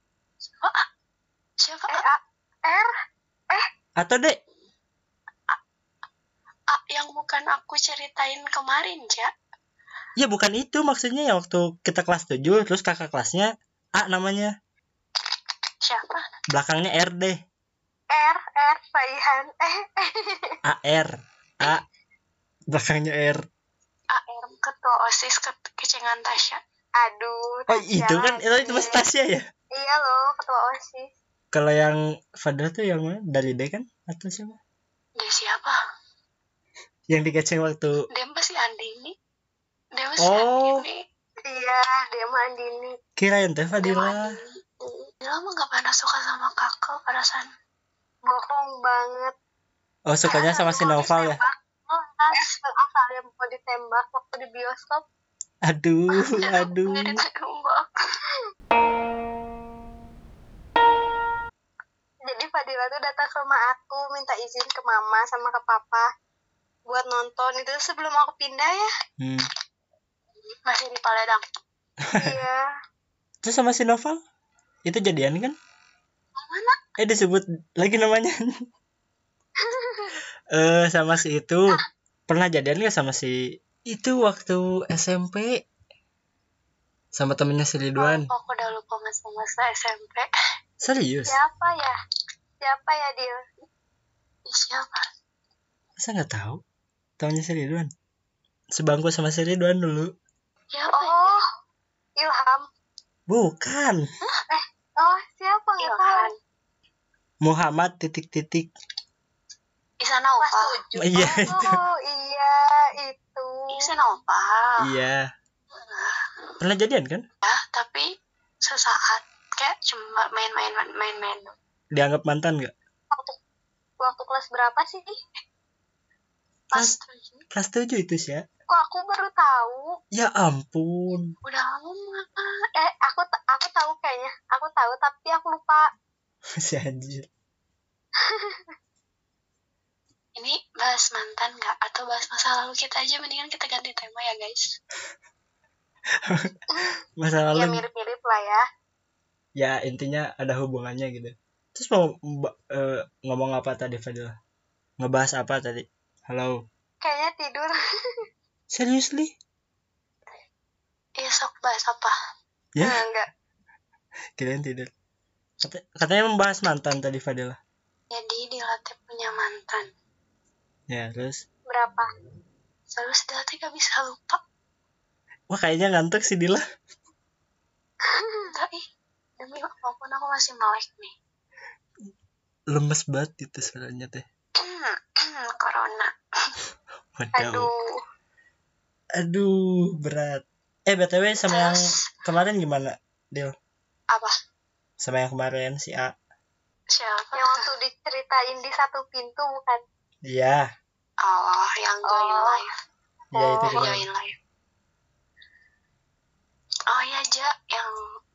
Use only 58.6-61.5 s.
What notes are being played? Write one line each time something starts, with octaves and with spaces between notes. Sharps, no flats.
A#3
A#4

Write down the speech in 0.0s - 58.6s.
Siapa? A? Siapa? Eh, A? A, R. Atau D? A yang bukan aku ceritain kemarin, Ja. Ya bukan itu maksudnya ya waktu kita kelas 7 terus kakak kelasnya A namanya. Siapa? Belakangnya RD. R, R, Raihan. Eh, AR. A. Belakangnya R. AR ketua OSIS ke kecengan Tasya. aduh. Oh Tasya itu kan itu, itu mas Tasya ya? Iya loh, ketua OSIS. Kalau yang Fadra tuh yang mana? Dari D kan? Atau siapa? Dia siapa? Yang dikeceng waktu Dia masih Andini. Dia masih Oh. Andini. Iya, dia mah Andini. kirain teh Fadila. Dia mah gak pernah suka sama kakak perasaan. Bohong banget. Oh sukanya sama si Noval ya? Oh, asal yang mau ditembak waktu di bioskop. Aduh, aduh. Jadi tembak.